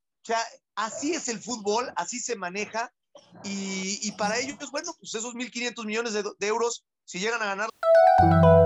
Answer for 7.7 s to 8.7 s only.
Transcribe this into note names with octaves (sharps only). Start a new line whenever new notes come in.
E5
F#5
G5
F#2 E3 F#5
E5
B4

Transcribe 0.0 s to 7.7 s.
o sea, así es el fútbol, así se maneja. Y, y para ellos, bueno, pues esos 1.500 millones de, euros si llegan a ganar